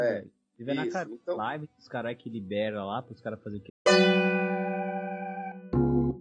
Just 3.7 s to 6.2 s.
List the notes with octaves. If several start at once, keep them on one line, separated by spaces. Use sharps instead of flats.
F#3 G3 F#4 B4 D5 G5
C#2 C#3 B3 F4